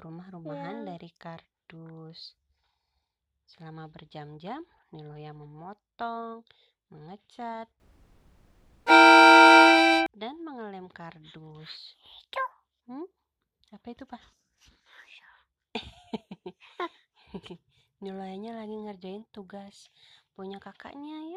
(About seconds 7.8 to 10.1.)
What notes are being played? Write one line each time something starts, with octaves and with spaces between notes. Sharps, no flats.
E4 A#4 G5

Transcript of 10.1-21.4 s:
dan mengelem kardus. Hmm? Apa itu, Pak? Niloyanya lagi ngerjain tugas punya kakaknya